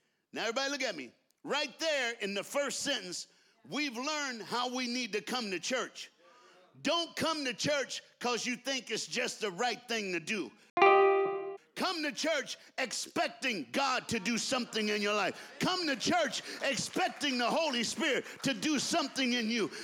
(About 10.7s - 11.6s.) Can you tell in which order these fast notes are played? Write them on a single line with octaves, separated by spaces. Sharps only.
F4 G4 D#5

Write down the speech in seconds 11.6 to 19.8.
Come to church expecting God to do something in your life. Come to church expecting the Holy Spirit to do something in you.